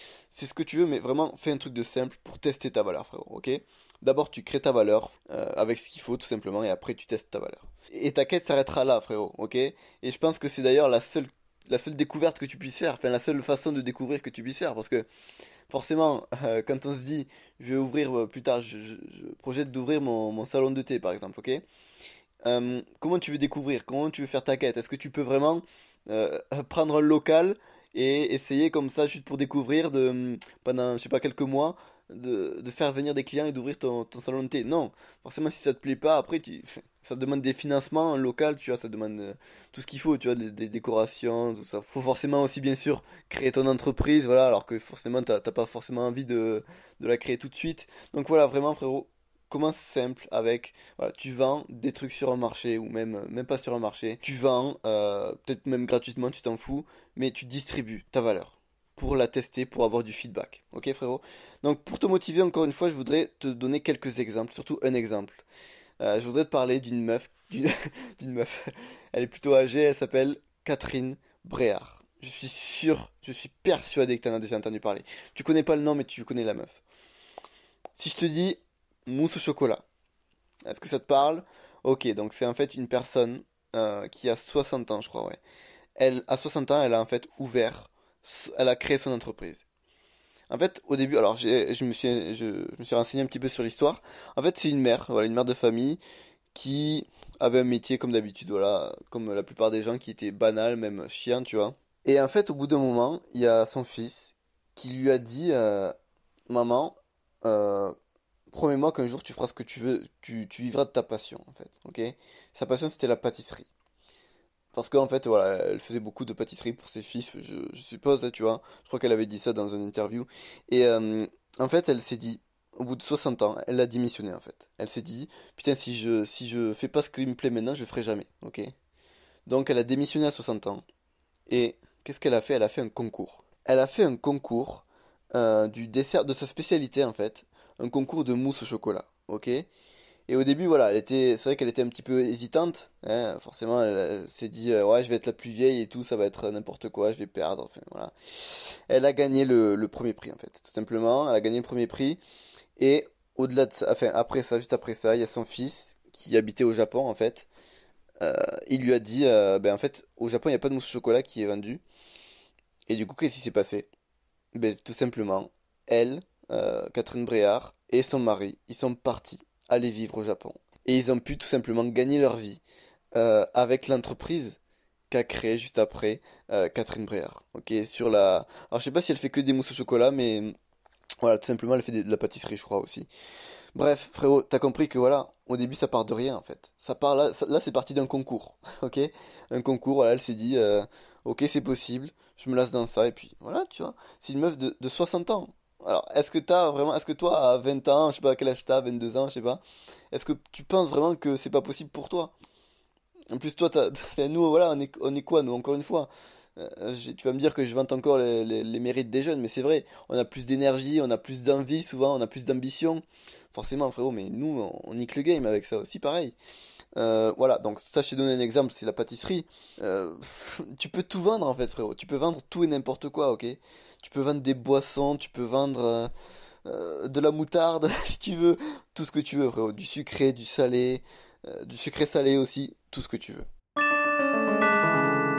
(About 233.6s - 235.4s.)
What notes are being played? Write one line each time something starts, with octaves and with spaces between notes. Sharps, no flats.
D4 D6 A6 E7
D4
D4
C#4
A3
G#3
G#3 A5 D6 F#6 B6 E7
G#3
E3
C#3
D3